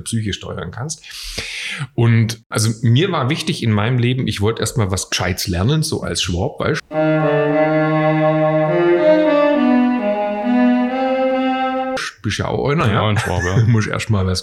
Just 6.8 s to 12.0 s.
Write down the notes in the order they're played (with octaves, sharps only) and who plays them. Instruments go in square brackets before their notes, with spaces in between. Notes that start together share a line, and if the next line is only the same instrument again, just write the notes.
[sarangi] D#3
D3
D#3
F3
D#4
D4
B3
G#3
B3
C4
C4